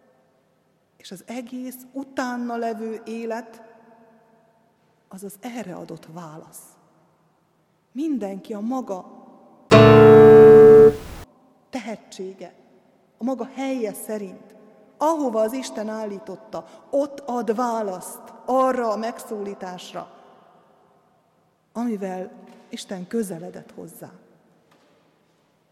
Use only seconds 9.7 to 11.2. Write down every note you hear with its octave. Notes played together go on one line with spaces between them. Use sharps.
A#2 D3 A3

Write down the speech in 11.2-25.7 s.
tehetsége, a maga helye szerint, ahova az Isten állította, ott ad választ arra a megszólításra, amivel Isten közeledett hozzá.